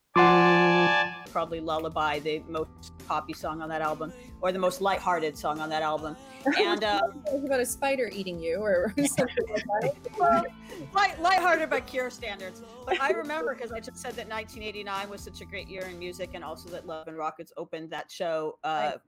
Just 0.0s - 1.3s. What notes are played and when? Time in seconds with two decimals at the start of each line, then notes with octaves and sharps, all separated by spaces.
0.16 F3 D5 F#5 G#5 A5 C6 D6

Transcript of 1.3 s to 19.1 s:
probably Lullaby, the most poppy song on that album, or the most lighthearted song on that album. And uh, about a spider eating you, or something like that. well, light, lighthearted by Cure standards. But I remember because I just said that 1989 was such a great year in music, and also that Love and Rockets opened that show uh, right.